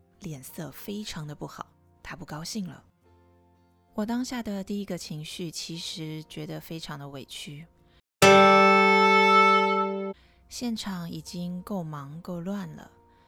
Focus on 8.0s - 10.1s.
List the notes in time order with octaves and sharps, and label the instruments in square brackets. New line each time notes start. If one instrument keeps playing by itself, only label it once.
[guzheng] G3 [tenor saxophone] A4